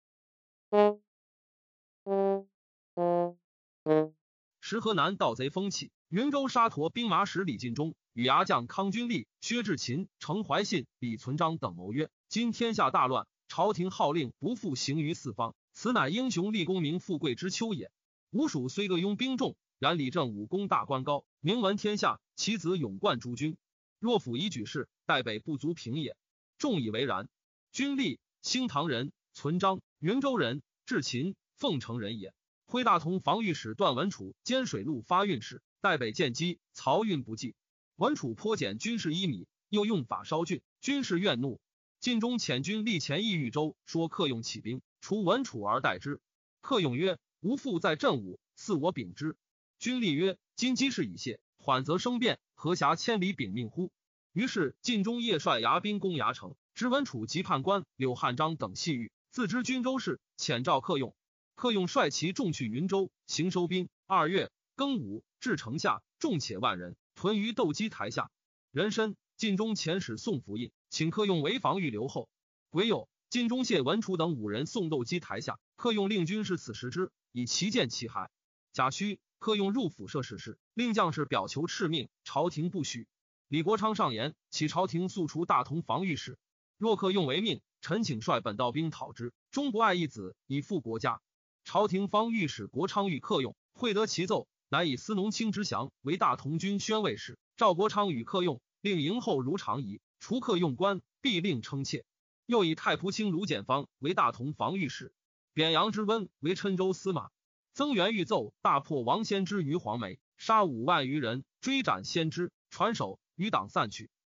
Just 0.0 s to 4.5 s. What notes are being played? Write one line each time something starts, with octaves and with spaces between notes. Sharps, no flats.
G#3
G3
F3
D#3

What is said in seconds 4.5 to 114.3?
时河南盗贼风起，云州沙陀兵马使李进忠。与牙将康君立、薛志勤、程怀信、李存璋等谋曰：“今天下大乱，朝廷号令不复行于四方，此乃英雄立功名富贵之秋也。吴蜀虽各拥兵众，然李正武功大官高，名闻天下。其子勇冠诸军，若辅以举事，代北不足平也。众以为然。君立，兴唐人，存章，云州人，至秦，凤城人也。徽大同防御使段文楚兼水陆发运使，代北见机，漕运不济。”文楚颇减军士一米，又用法稍峻，军士怨怒。晋中遣军力前益豫州，说客用起兵，除文楚而代之。客用曰：“吾父在镇武，赐我秉之。”军立曰：“今机事已泄，缓则生变，何暇千里禀命乎？”于是晋中夜率牙兵攻牙城，知文楚及判官柳汉章等细狱，自知军州事，遣召客用。客用率其众去云州，行收兵。二月庚午，至城下，众且万人。屯于斗鸡台下，人参晋中遣使送符印，请客用为防御留后。癸酉，晋中谢文楚等五人送斗鸡台下，客用令军士此时之，以其见其骸。甲戌，客用入府设事事，令将士表求敕命，朝廷不许。李国昌上言，启朝廷速除大同防御使。若客用为命，臣请率本道兵讨之。终不爱一子，以复国家。朝廷方御史国昌欲客用，会得其奏。乃以司农卿之降为大同军宣慰使。赵国昌与客用，令迎后如常仪。除客用官，必令称妾。又以太仆卿卢简方为大同防御使，贬杨之温为郴州司马。曾元欲奏大破王先之于黄梅，杀五万余人，追斩先知，传首余党散去。